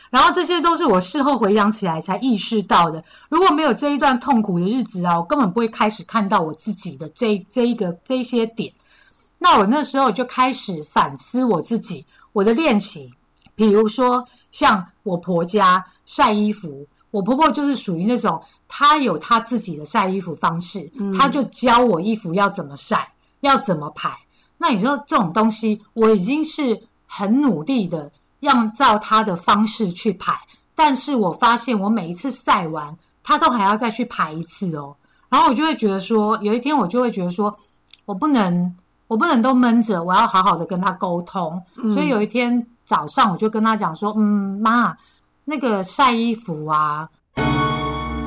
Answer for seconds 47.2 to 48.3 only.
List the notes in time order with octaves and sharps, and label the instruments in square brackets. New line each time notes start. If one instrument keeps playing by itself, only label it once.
[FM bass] C2 [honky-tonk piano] A#2 D3 [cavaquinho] D#4 A4 F#5 [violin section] C#6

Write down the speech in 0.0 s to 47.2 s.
然后这些都是我事后回想起来才意识到的。如果没有这一段痛苦的日子啊，我根本不会开始看到我自己的这这一个这些点。那我那时候就开始反思我自己，我的练习，比如说像我婆家晒衣服，我婆婆就是属于那种。她有她自己的晒衣服方式，她就教我衣服要怎么晒，要怎么排。那你说这种东西，我已经是很努力的，让照他的方式去排。但是我发现，我每一次晒完，他都还要再去排一次哦。然后我就会觉得说，有一天我就会觉得说，我不能，我不能都闷着，我要好好的跟他沟通。所以有一天早上，我就跟他讲说，嗯，妈，那个晒衣服啊。